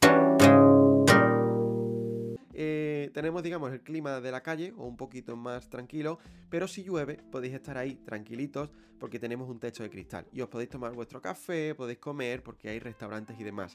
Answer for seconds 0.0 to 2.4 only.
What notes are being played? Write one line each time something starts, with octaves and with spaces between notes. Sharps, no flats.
E3 G3 C#4 D4 F#4
G#2 C#3 G#3
A#2 G3 D#4 A#4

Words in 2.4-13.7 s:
eh, tenemos, digamos, el clima de la calle, o un poquito más tranquilo, pero si llueve podéis estar ahí tranquilitos porque tenemos un techo de cristal. Y os podéis tomar vuestro café, podéis comer, porque hay restaurantes y demás.